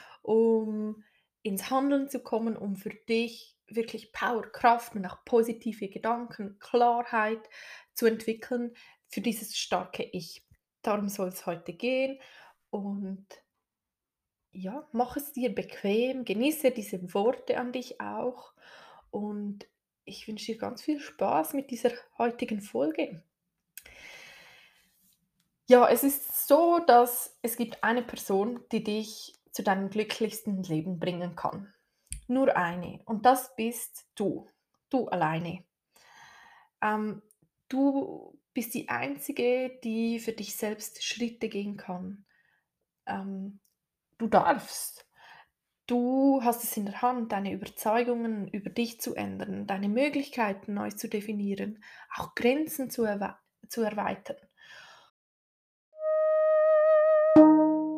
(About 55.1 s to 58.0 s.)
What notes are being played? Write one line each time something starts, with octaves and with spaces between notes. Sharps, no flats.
D#5
D#4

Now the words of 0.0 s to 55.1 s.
um ins Handeln zu kommen, um für dich wirklich Power, Kraft und auch positive Gedanken, Klarheit zu entwickeln für dieses starke Ich. Darum soll es heute gehen und ja, mach es dir bequem, genieße diese Worte an dich auch und ich wünsche dir ganz viel Spaß mit dieser heutigen Folge. Ja, es ist so, dass es gibt eine Person, die dich zu deinem glücklichsten Leben bringen kann. Nur eine. Und das bist du. Du alleine. Ähm, du bist die Einzige, die für dich selbst Schritte gehen kann. Ähm, du darfst. Du hast es in der Hand, deine Überzeugungen über dich zu ändern, deine Möglichkeiten neu zu definieren, auch Grenzen zu, erwe zu erweitern